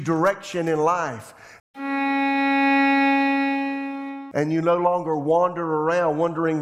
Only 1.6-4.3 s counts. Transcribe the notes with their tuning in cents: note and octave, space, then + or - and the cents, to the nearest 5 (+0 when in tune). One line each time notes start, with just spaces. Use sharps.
C#4 -10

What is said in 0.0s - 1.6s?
direction in life.